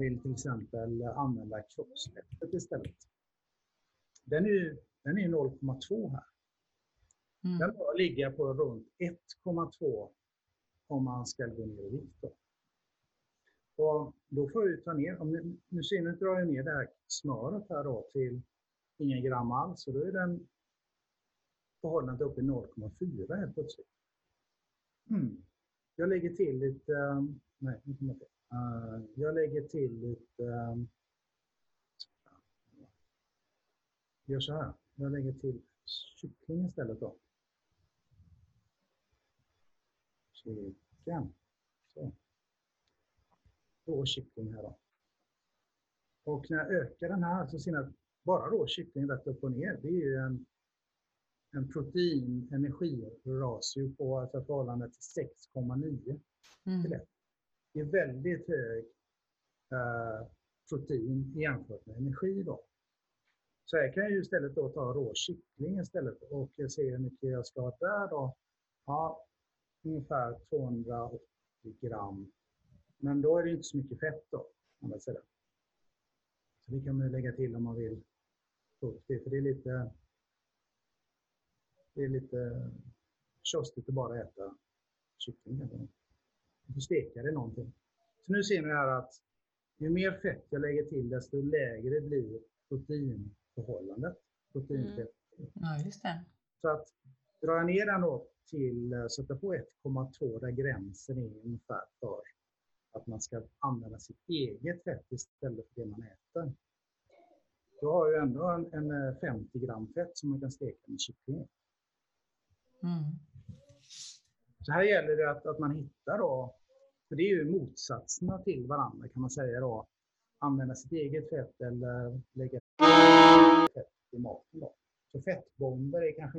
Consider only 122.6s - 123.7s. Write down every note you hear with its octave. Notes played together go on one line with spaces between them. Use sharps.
E3 D#4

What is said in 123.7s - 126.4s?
fett i maten då. Så fettbomber är kanske